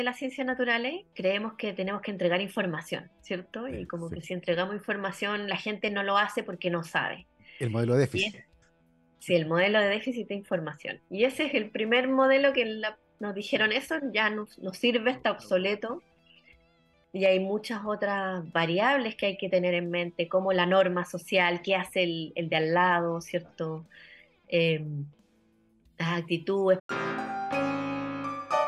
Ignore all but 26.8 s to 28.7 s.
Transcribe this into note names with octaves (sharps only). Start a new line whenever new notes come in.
A1 A2 C3 F6
G5
G#1 C#4 D#7
D6
D5 D#5 F#5 A5 D6 D#6